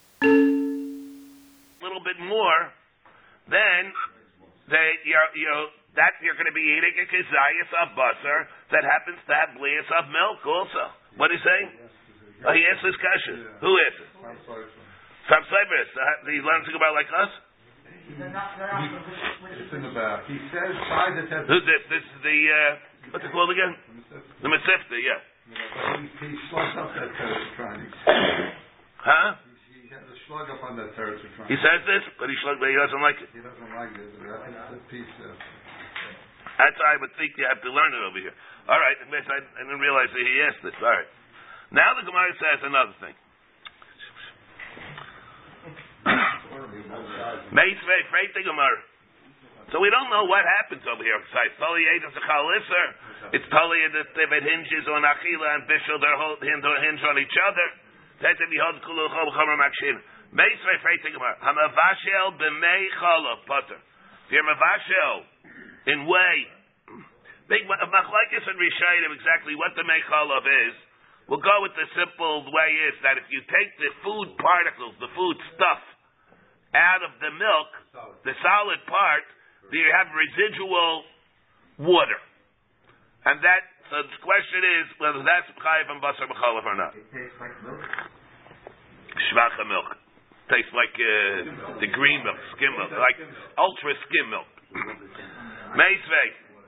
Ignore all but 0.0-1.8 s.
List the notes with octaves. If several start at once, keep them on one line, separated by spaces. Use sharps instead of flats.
C#4 A4